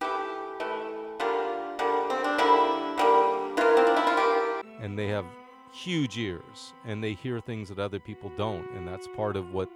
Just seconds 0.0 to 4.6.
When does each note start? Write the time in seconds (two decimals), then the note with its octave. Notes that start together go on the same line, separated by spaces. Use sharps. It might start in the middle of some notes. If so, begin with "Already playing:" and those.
0.01 E3 A3 G4
0.60 E3 A3
1.20 D3 G3 A#3 F4
1.79 D3 G3 A#3
2.10 C4
2.24 D4
2.38 D3 G3 A#3 E4
2.98 D3 G3 A#3
3.57 E3 A#3 F4
3.77 C4
3.87 D4
3.96 E4
4.07 F4
4.17 E3 A#3 G4